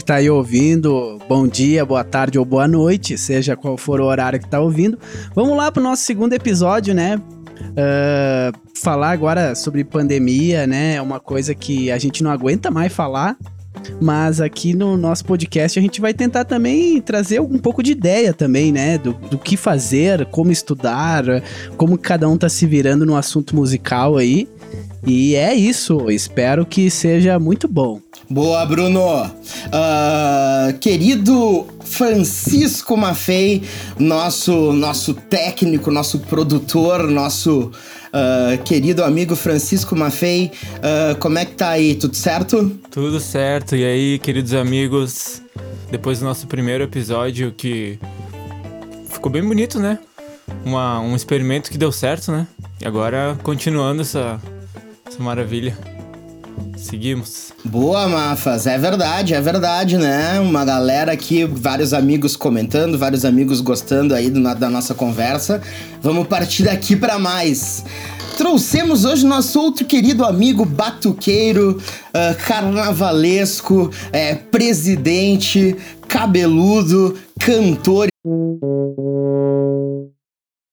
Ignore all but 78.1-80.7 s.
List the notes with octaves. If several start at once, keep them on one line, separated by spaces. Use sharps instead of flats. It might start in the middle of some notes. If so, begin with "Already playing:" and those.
E3
C#3
C#3